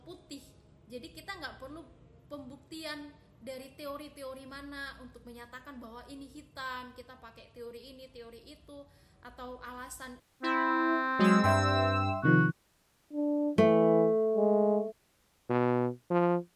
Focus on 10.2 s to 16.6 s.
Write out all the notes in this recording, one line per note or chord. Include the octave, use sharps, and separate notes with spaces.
C4 E4
F#3 G#3 E6
G2 E5 G5 C6 E6
C3 D#3 F3 F#4
D4
E3 A3
G#3
B2
F3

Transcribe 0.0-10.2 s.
putih. Jadi kita nggak perlu pembuktian dari teori-teori mana untuk menyatakan bahwa ini hitam kita pakai teori ini teori itu atau alasan